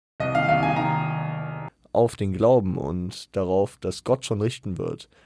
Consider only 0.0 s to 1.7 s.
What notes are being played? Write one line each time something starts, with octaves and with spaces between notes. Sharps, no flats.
C2 D#5
D#3 F5
C2 F5
D#3 G#5
D#3 A#5